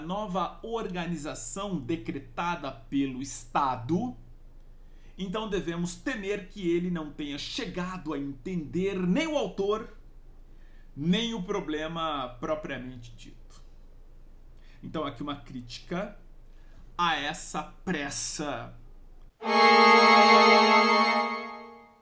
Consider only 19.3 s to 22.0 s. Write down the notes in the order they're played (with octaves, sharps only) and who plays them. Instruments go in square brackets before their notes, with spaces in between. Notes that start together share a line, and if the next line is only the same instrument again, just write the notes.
[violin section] A3 A#3 G#4 D#5 C#6 C7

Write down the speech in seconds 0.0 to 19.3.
nova organização decretada pelo Estado, então devemos temer que ele não tenha chegado a entender nem o autor, nem o problema propriamente dito. Então, aqui uma crítica a essa pressa.